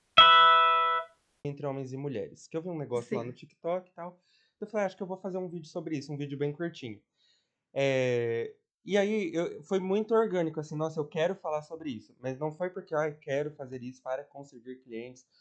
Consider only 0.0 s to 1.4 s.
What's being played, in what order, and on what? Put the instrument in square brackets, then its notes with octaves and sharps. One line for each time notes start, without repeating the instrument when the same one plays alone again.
[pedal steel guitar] B4 E5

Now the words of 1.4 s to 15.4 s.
entre homens e mulheres. Que eu vi um negócio Sim. lá no TikTok e tal. Eu falei, ah, acho que eu vou fazer um vídeo sobre isso, um vídeo bem curtinho. É, e aí eu, foi muito orgânico, assim, nossa, eu quero falar sobre isso. Mas não foi porque ah, eu quero fazer isso para conseguir clientes,